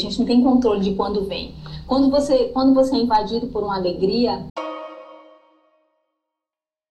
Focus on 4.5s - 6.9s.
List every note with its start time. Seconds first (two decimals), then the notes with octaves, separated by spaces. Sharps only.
4.56 D#4 C#5 D#5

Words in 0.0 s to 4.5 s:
gente não tem controle de quando vem. Quando você, quando você é invadido por uma alegria,